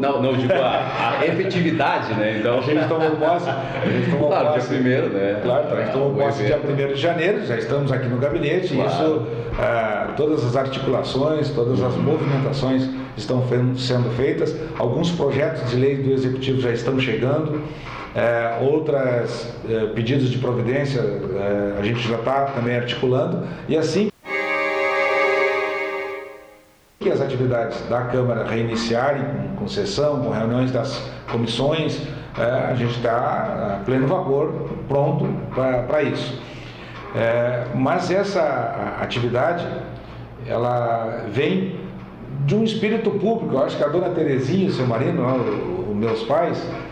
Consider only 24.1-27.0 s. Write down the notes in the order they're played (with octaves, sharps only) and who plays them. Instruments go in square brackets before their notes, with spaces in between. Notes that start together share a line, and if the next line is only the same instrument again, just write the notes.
[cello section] D#4 G4 G#4 C5 C#5